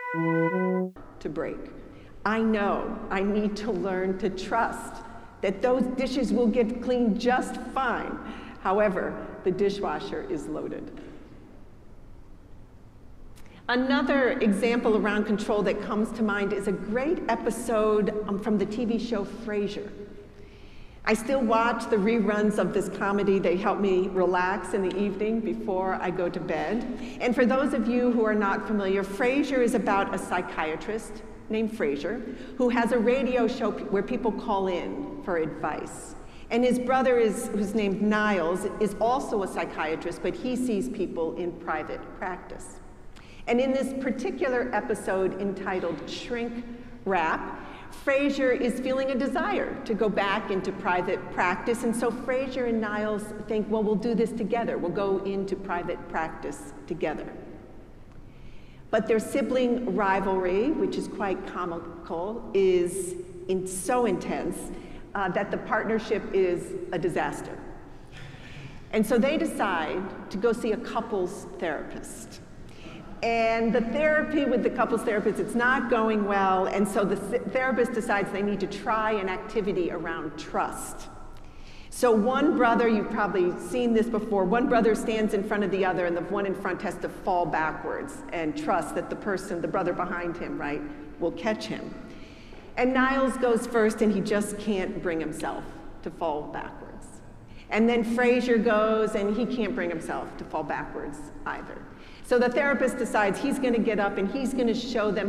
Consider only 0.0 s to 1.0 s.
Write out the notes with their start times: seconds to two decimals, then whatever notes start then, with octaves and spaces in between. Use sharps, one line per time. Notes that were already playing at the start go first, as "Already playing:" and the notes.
Already playing: B4
0.14 E3
0.51 F#3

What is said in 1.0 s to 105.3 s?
to break. I know I need to learn to trust that those dishes will get cleaned just fine. However, the dishwasher is loaded. Another example around control that comes to mind is a great episode um, from the TV show Frasier. I still watch the reruns of this comedy. They help me relax in the evening before I go to bed. And for those of you who are not familiar, Frasier is about a psychiatrist named Frasier, who has a radio show where people call in for advice. And his brother, is, who's named Niles, is also a psychiatrist, but he sees people in private practice. And in this particular episode entitled Shrink Rap, Frasier is feeling a desire to go back into private practice. And so Frasier and Niles think, well, we'll do this together. We'll go into private practice together. But their sibling rivalry, which is quite comical, is in so intense uh, that the partnership is a disaster. And so they decide to go see a couples therapist. And the therapy with the couples therapist, it's not going well, and so the therapist decides they need to try an activity around trust. So one brother, you've probably seen this before, one brother stands in front of the other and the one in front has to fall backwards and trust that the person, the brother behind him, right, will catch him. And Niles goes first and he just can't bring himself to fall backwards. And then Frasier goes and he can't bring himself to fall backwards either. So the therapist decides he's going to get up and he's going to show them